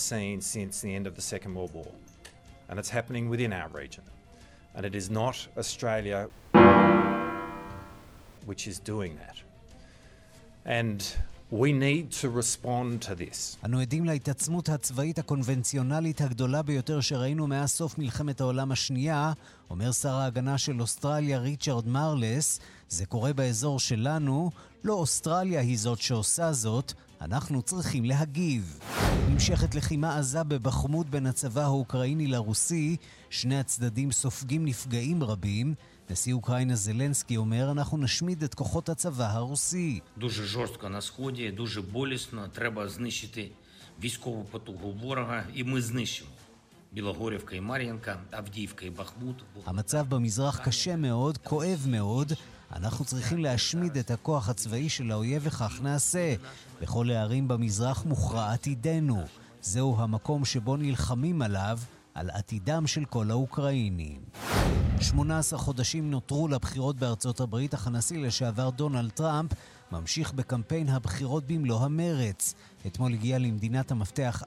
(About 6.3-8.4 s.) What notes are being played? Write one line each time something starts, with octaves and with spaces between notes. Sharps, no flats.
G2 A#2 E3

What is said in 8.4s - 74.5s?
which is doing that. And We need to respond to this. אנו עדים להתעצמות הצבאית הקונבנציונלית הגדולה ביותר שראינו מאז סוף מלחמת העולם השנייה, אומר שר ההגנה של אוסטרליה ריצ'רד מרלס, זה קורה באזור שלנו, לא אוסטרליה היא זאת שעושה זאת, אנחנו צריכים להגיב. נמשכת לחימה עזה בבחמות בין הצבא האוקראיני לרוסי, שני הצדדים סופגים נפגעים רבים. נשיא אוקראינה זלנסקי אומר, אנחנו נשמיד את כוחות הצבא הרוסי. військову потугу ворога, і ми знищимо. בילוגורבקה, מריאנקה, אבדיבקה, בחמוט. המצב במזרח קשה מאוד, כואב מאוד. אנחנו צריכים להשמיד את הכוח הצבאי של האויב וכך נעשה. בכל הערים במזרח מוכרע עתידנו. זהו המקום שבו נלחמים עליו, על עתידם של כל האוקראינים. 18 חודשים נותרו לבחירות בארצות הברית, אך הנשיא לשעבר דונלד טראמפ ממשיך בקמפיין הבחירות במלוא המרץ. אתמול הגיע למדינת המפתח